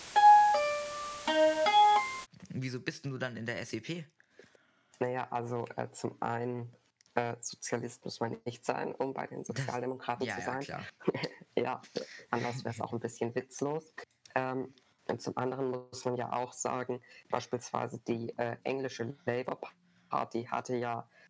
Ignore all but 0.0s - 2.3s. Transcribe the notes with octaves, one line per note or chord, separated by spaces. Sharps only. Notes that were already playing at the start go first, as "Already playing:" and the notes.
G#5
D5
D#4
G#4
C6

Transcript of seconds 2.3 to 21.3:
wieso bist du dann in der SEP? Naja, also äh, zum einen äh, Sozialist muss man nicht sein, um bei den Sozialdemokraten das, ja, zu sein. Ja, klar. ja anders wäre es auch ein bisschen witzlos. Ähm, und zum anderen muss man ja auch sagen, beispielsweise die äh, englische Labour Party hatte ja